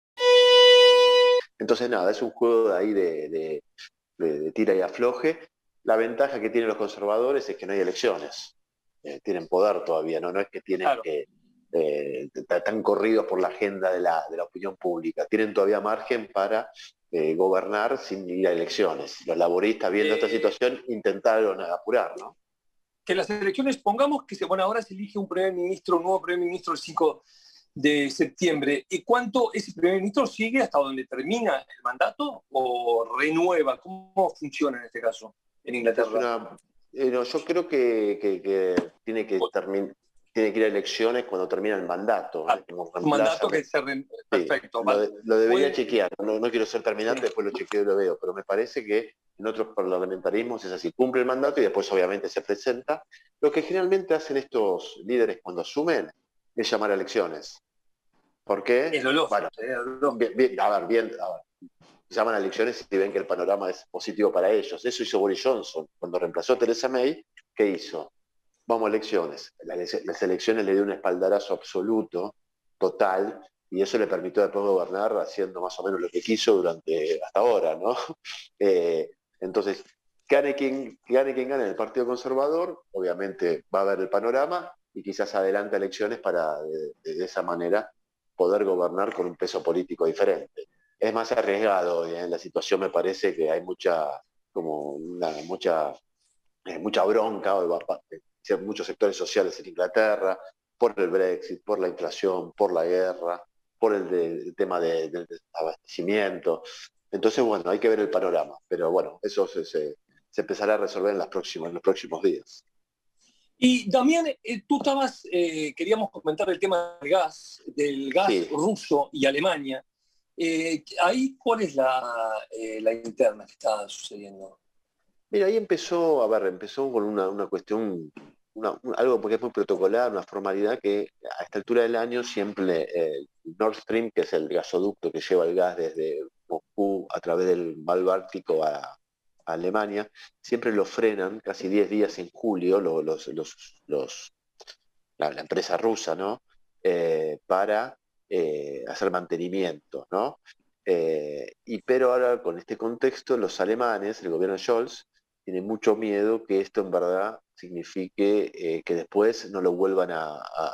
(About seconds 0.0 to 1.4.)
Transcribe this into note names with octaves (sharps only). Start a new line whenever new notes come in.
B4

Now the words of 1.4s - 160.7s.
Entonces, nada, es un juego de ahí de, tira y afloje. La ventaja que tienen los conservadores es que no hay elecciones. Eh, tienen poder todavía, ¿no? No es que tienen que eh, están corridos por la agenda de la, opinión pública. Tienen todavía margen para gobernar sin ir a elecciones. Los laboristas, viendo esta situación, intentaron apurar, ¿no? Que las elecciones, pongamos que se, bueno, ahora se elige un primer ministro, un nuevo primer ministro el 5 de septiembre. ¿Y cuánto ese primer ministro sigue hasta donde termina el mandato o renueva? ¿Cómo funciona en este caso en Inglaterra? yo creo que tiene que terminar tiene que ir a elecciones cuando termina el mandato. Ah, un mandato que se... Perfecto. lo, debería chequear. No, quiero ser terminante, después lo chequeo y lo veo, pero me parece que en otros parlamentarismos es así. Cumple el mandato y después obviamente se presenta. Lo que generalmente hacen estos líderes cuando asumen es llamar a elecciones. ¿Por qué? Es lo lógico. Bueno, bien, a ver, bien, a ver. Llaman a elecciones y ven que el panorama es positivo para ellos. Eso hizo Boris Johnson. Cuando reemplazó a Theresa May, ¿qué hizo? Vamos a elecciones. Las elecciones le dio un espaldarazo absoluto, total, y eso le permitió después gobernar haciendo más o menos lo que quiso durante hasta ahora, ¿no? Eh, entonces, gane quien, gane quien gane el Partido Conservador, obviamente va a ver el panorama y quizás adelante elecciones para de, esa manera poder gobernar con un peso político diferente. Es más arriesgado, en la situación me parece que hay mucha, como una, mucha, eh, mucha bronca, muchos sectores sociales en Inglaterra, por el Brexit, por la inflación, por la guerra, por el, tema del abastecimiento. Entonces, bueno, hay que ver el panorama, pero bueno, eso se, empezará a resolver en, las próximas, en los próximos días. Y Damián, eh, tú estabas, eh, queríamos comentar el tema del gas, del gas ruso y Alemania. Eh, ahí, ¿cuál es la, la, interna que está sucediendo? Mira, ahí empezó, a ver, empezó con una, una cuestión algo porque es muy protocolar, una formalidad que a esta altura del año siempre Nord Stream, que es el gasoducto que lleva el gas desde Moscú a través del mar Báltico a, Alemania, siempre lo frenan casi 10 días en julio los, los, la, empresa rusa, ¿no? Eh, para eh, hacer mantenimiento, ¿no? Eh, y pero ahora con este contexto, los alemanes, el gobierno de Scholz, tiene mucho miedo que esto en verdad signifique que después no lo vuelvan a,